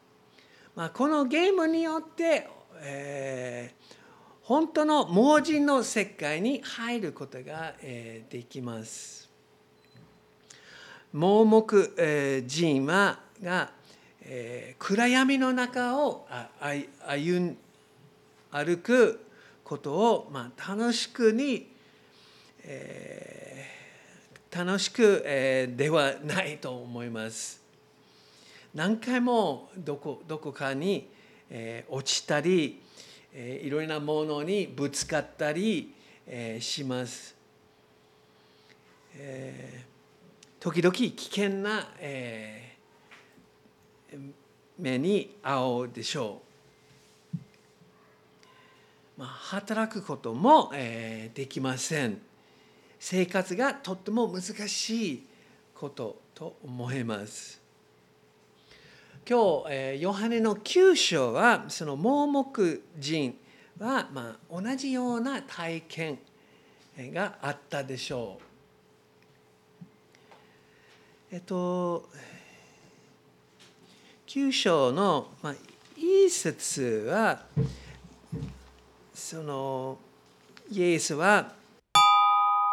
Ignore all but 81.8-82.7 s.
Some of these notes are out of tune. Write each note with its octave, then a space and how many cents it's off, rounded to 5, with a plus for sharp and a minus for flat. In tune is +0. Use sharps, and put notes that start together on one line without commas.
G#5 -25 B5 +10 D#6 +0